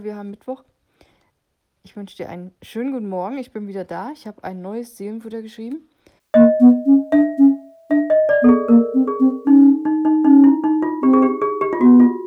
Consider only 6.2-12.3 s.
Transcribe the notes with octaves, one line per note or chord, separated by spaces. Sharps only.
A#3 D#5
B3
C#4
D4 E5
C#4
D4 E5
D#5
D5
B3 A4
G#4
A#3 A#4
C4
G#4
C4
C#4 D#4
D#4
D#4
C#4 D#4
E4
D#4
F4
C4 G4
G#4
G4
G#4
G4
F4
B3 F#4
F4